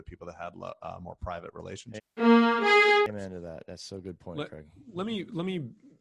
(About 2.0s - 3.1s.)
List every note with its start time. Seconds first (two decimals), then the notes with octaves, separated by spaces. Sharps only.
2.19 A#3
2.64 G#4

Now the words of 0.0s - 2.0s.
people that had lo- uh, more private relationships.